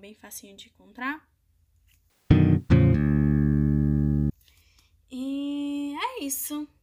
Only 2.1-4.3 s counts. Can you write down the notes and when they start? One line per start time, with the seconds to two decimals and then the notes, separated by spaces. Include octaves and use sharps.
2.31 F#2 B2 D3 D#3
2.70 E2 A2 C#3 F3
2.94 D2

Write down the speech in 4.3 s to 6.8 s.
E é isso.